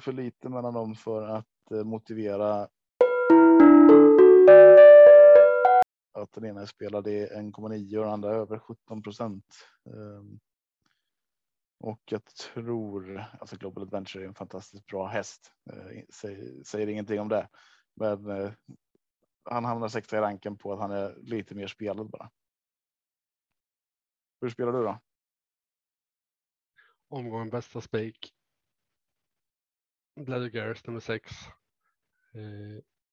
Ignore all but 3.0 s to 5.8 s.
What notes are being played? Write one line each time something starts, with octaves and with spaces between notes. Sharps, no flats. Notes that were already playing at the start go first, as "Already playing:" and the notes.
B4
E4
D4
A4
F#4
D5
D5
B4
B4
F#5